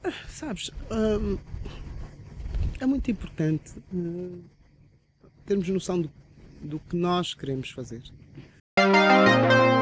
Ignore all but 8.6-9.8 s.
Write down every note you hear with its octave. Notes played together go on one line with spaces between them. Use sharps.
G3 F5
D#4 F5
C4 F5
A#2 D#5
A#2
C5
A#2